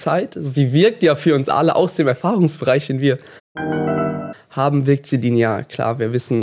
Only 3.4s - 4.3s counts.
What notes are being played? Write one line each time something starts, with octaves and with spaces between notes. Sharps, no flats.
G1 G2 D#3 G5 G6
F#5 F#6
E5 E6
E5 E6